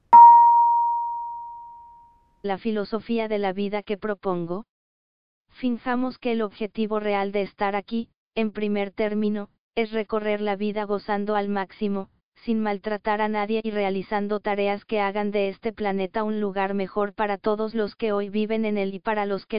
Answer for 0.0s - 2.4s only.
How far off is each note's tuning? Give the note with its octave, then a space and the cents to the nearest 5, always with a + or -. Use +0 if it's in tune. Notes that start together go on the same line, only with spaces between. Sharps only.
A#5 +15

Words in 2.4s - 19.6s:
la filosofía de la vida que propongo? Finjamos que el objetivo real de estar aquí, en primer término, es recorrer la vida gozando al máximo, sin maltratar a nadie y realizando tareas que hagan de este planeta un lugar mejor para todos los que hoy viven en él y para los que